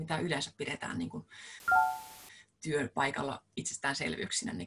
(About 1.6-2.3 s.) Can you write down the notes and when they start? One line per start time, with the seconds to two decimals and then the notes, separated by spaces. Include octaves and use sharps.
1.68 F6
1.72 F#5
1.75 A5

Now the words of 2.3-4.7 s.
työpaikalla itsestäänselvyyksinä, niin